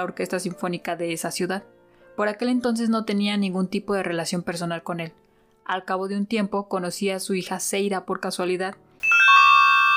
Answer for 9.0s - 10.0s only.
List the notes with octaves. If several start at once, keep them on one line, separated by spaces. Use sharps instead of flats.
E7
F6
G6
C#6
D6